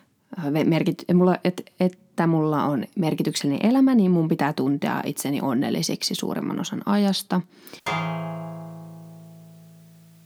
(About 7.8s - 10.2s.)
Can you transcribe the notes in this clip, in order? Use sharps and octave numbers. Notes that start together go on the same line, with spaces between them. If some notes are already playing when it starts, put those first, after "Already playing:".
A2 E3 F#3 G#4 C5 F5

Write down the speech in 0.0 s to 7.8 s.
äh, merkit, mulla, että, että mulla on merkityksellinen elämä, niin mun pitää tuntea itseni onnelliseksi suurimman osan ajasta.